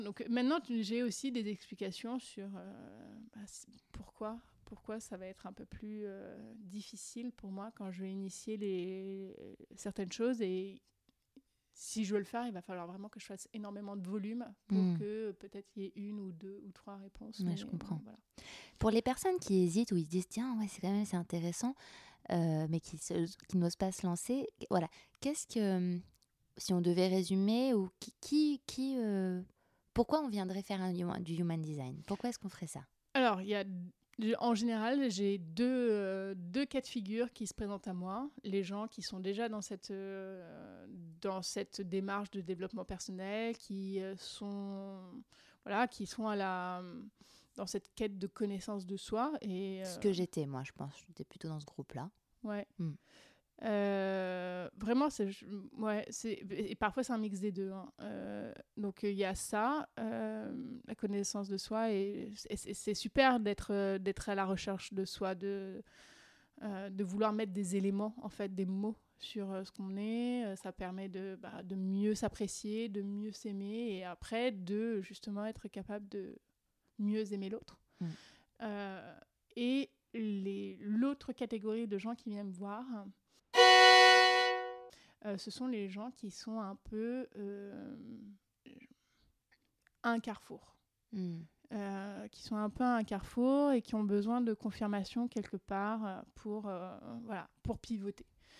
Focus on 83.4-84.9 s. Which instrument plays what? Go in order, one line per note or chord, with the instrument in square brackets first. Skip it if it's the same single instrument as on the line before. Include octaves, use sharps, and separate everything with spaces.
[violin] F#4 B4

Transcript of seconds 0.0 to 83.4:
Donc maintenant, j'ai aussi des explications sur bah, c- pourquoi, pourquoi ça va être un peu plus euh, difficile pour moi quand je vais initier les, certaines choses. Et si je veux le faire, il va falloir vraiment que je fasse énormément de volume pour Mm. que peut-être il y ait une ou deux ou trois réponses. Ouais, mais, je comprends. euh, voilà. Pour les personnes qui hésitent ou ils se disent tiens ouais c'est quand même c'est intéressant euh, mais qui, qui n'osent pas se lancer voilà qu'est-ce que si on devait résumer ou qui qui, qui, euh, pourquoi on viendrait faire un du human design? Pourquoi est-ce qu'on ferait ça? Alors, il y a, en général, j'ai deux, euh, deux cas de figure qui se présentent à moi. Les gens qui sont déjà dans cette, euh, dans cette démarche de développement personnel, qui euh, sont, voilà, qui sont à la, dans cette quête de connaissance de soi. Et, ce que j'étais moi je pense j'étais plutôt dans ce groupe là Ouais. Mm. Euh, vraiment, c'est, ouais, c'est, et parfois c'est un mix des deux. hein. Euh, donc il y a ça, euh, la connaissance de soi, et, et c'est, super d'être, d'être à la recherche de soi, de, de vouloir mettre des éléments, en fait, des mots sur ce qu'on est. Ça permet de, bah, de mieux s'apprécier, de mieux s'aimer, et après de justement être capable de mieux aimer l'autre. Mm. Euh, et l'autre catégorie de gens qui viennent me voir,